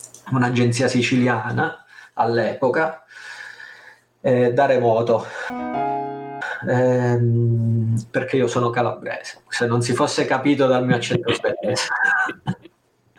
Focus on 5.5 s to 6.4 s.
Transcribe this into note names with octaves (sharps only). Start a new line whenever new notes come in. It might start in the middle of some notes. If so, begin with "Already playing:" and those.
Already playing: B3 F#5
D#4
C#3 F5 G#5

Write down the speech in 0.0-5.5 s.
un'agenzia siciliana all'epoca eh, da remoto